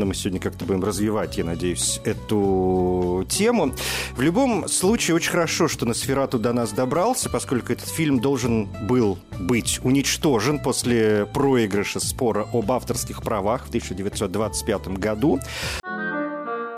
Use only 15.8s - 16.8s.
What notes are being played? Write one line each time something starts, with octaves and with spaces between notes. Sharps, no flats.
F2 F3 G#3 F#4
D#4
D4
A#3